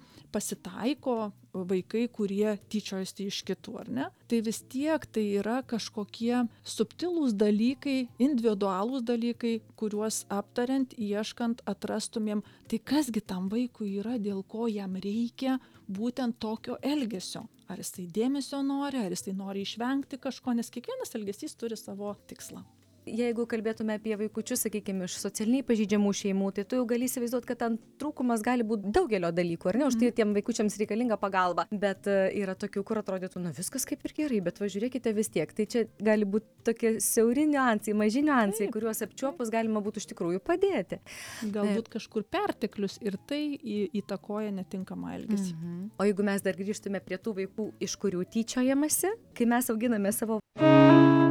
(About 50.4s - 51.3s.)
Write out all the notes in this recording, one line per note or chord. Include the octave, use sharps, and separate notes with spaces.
C#3 D#4
E4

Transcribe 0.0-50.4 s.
pasitaiko vaikai, kurie tyčiojasi iš kitų, ar ne? Tai vis tiek tai yra kažkokie subtilūs dalykai, individualūs dalykai, kuriuos aptariant, ieškant, atrastumėm, tai kasgi tam vaikui yra, dėl ko jam reikia būtent tokio elgesio. Ar jisai dėmesio nori, ar jisai nori išvengti kažko, nes kiekvienas elgesys turi savo tikslą jeigu kalbėtume apie vaikučius, sakykime, iš socialiai pažydžiamų šeimų, tai tu jau gali įsivaizduoti, kad ten trūkumas gali būti daugelio dalykų, ar ne, už tai mhm. tiem vaikučiams reikalinga pagalba. Bet uh, yra tokių, kur atrodytų, nu viskas kaip ir gerai, bet važiuokite vis tiek. Tai čia gali būti tokie siauri niuansai, maži niuansai, kuriuos apčiuopus galima būtų iš tikrųjų padėti. Galbūt kažkur perteklius ir tai įtakoja netinkamą elgesį. Mhm. O jeigu mes dar grįžtume prie tų vaikų, iš kurių tyčiojamasi, kai mes auginame savo